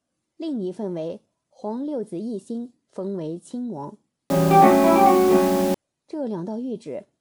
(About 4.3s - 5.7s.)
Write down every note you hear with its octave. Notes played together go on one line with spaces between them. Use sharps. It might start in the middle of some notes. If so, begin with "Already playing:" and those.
Already playing: E2 B2 G3 C#4
G4
G2 F#3 A3 C#4 F#4
E4
G4
F#4
G2 F#3 A3 C#4